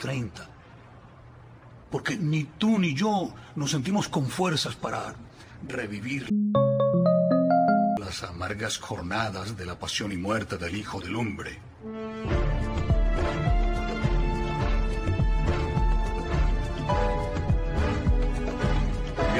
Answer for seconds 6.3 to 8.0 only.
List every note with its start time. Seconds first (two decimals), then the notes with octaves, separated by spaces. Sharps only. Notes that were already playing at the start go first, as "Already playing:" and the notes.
Already playing: G#3
6.55 C3 C#5
6.80 C#5
6.94 F3
7.06 D#5
7.31 C4 D#5
7.50 F5
7.68 G#3 F5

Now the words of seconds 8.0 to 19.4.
las amargas jornadas de la pasión y muerte del Hijo del Hombre. Y